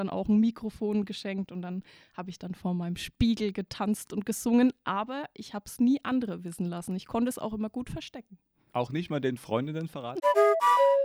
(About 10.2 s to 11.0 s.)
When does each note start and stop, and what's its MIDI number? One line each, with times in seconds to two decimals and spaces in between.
10.23 10.31 74
10.23 10.32 83
10.35 10.52 68
10.35 10.61 76
10.61 10.93 83
10.61 10.76 86
10.78 11.01 73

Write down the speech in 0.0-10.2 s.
dann auch ein Mikrofon geschenkt und dann habe ich dann vor meinem Spiegel getanzt und gesungen. Aber ich habe es nie andere wissen lassen. Ich konnte es auch immer gut verstecken. Auch nicht mal den Freundinnen verraten?